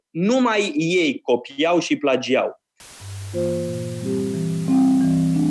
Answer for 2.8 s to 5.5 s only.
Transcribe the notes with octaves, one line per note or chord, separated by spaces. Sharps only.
G2
E3 A#3 F4 C5
A#2
G3 C4 G4
E3
G3 C4
E3
A3 D4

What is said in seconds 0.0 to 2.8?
Numai ei copiau și plagiau.